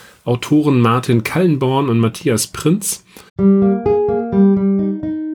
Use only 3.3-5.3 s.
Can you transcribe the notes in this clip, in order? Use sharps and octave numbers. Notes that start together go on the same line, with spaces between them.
G3
A#3
G#4
A#3
G3
G3
D#4
D#4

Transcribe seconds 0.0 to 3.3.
Autoren Martin Kallenborn und Matthias Prinz